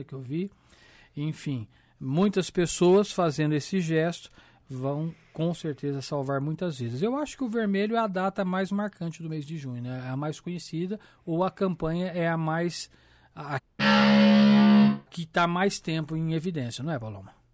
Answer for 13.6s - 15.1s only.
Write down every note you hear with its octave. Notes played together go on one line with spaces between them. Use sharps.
C#2